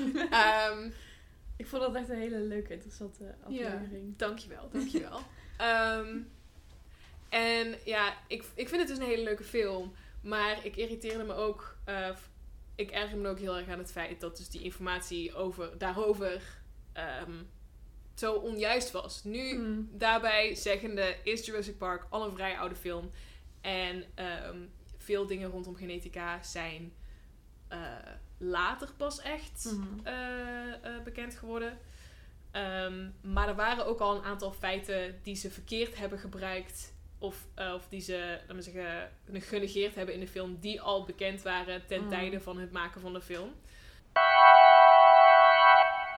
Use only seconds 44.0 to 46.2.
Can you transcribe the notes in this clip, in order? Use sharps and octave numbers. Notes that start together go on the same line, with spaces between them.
E5 F#5 G5 B5 C#6